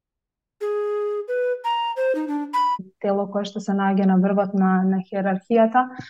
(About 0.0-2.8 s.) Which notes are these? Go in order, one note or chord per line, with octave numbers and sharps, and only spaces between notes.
G#4
B4
A#5
C5
D#4
D4
B5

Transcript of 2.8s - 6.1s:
тело кое што се наоѓа на врвот на на хиерархијата.